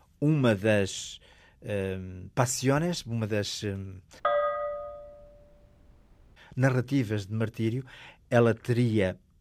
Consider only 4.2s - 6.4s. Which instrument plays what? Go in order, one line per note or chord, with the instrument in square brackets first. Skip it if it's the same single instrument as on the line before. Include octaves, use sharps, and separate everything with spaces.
[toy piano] D5 F5 D#6